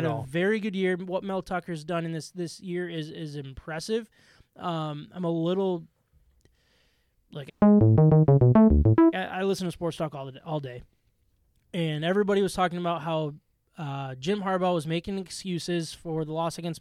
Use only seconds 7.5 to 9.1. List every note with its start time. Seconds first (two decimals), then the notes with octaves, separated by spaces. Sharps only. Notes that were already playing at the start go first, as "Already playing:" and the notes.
7.62 G#3
7.81 A2
7.98 D#3
8.12 D#3
8.28 C#3
8.41 B2
8.55 A3
8.70 D2
8.85 A2
8.98 E4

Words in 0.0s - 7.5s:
a all. very good year. What Mel Tucker's done in this this year is is impressive. Um, I'm a little like